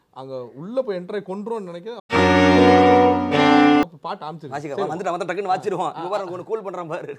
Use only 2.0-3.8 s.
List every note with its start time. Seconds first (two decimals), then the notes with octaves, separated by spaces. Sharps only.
2.11 F#2 D4 A#4
2.56 B3
3.32 D3 C4 D4